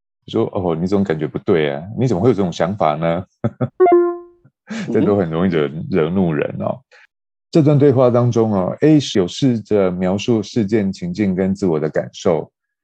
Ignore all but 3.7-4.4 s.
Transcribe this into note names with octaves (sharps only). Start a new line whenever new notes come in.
F#4
F5
F4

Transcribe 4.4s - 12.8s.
这都很容易惹惹怒人哦。这段对话当中哦，A 有试着描述事件情境跟自我的感受，